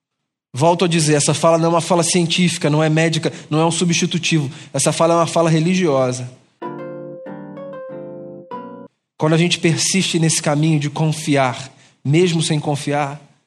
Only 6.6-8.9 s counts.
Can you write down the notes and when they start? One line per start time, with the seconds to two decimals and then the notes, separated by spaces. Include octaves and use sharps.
6.62 D3 F#3 A#3 D4 F4 B4
6.79 C5
7.26 F#2 D#3 G3 A#3 D4
7.57 C#5
7.73 C5
7.89 G2 D3 F3 A3 C4
8.51 B2 F#3 A#3 C#4 B4